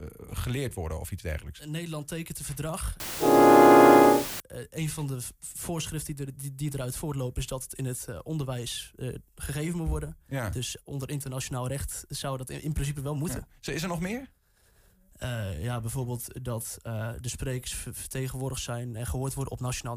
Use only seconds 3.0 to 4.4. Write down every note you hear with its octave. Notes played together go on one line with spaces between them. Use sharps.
B2 D#3 C#4 D4 F4 G#4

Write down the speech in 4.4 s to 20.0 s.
Eh, een van de voorschriften die, er, die, die eruit voortlopen is dat het in het eh, onderwijs eh, gegeven moet worden. Ja. Dus onder internationaal recht zou dat in, in principe wel moeten. Is er nog meer? Eh, ja, bijvoorbeeld dat eh, de sprekers ver- vertegenwoordigd zijn en gehoord worden op nationaal